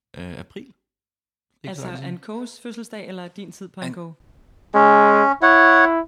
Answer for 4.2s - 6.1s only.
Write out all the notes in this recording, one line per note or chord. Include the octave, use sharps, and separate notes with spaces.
G#3 C#4
E4 C#5 F#5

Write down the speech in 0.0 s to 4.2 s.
Øh, april, Altså Ankos fødselsdag, eller din tid på Anko?